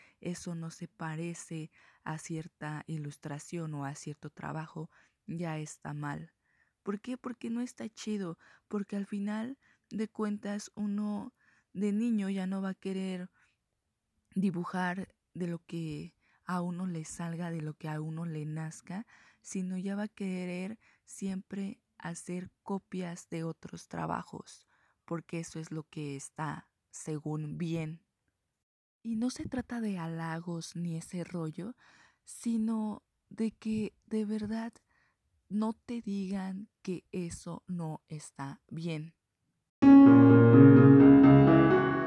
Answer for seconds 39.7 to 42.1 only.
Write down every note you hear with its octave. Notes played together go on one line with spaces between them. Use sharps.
C#4
A#2
A#2
C#3
C#3
C#2
C#2
E3
F#4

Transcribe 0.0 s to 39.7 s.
eso no se parece a cierta ilustración o a cierto trabajo, ya está mal. ¿Por qué? Porque no está chido, porque al final de cuentas uno de niño ya no va a querer dibujar de lo que a uno le salga, de lo que a uno le nazca, sino ya va a querer siempre hacer copias de otros trabajos porque eso es lo que está según bien. Y no se trata de halagos ni ese rollo, sino de que de verdad no te digan que eso no está bien.